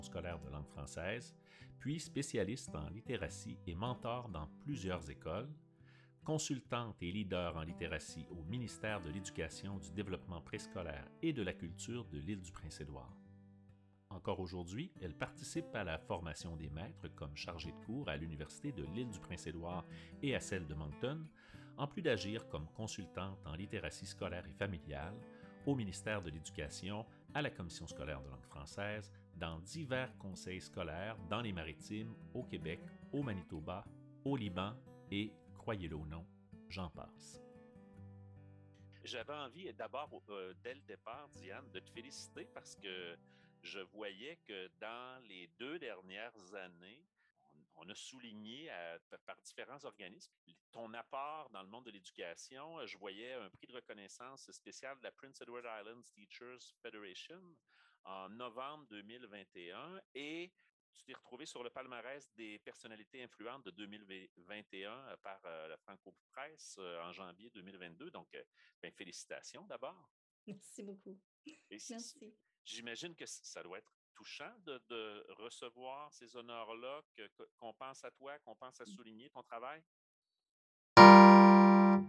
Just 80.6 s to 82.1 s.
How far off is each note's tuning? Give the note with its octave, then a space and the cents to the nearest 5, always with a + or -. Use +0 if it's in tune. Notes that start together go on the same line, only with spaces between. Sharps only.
G3 +5 F4 +5 A#4 +5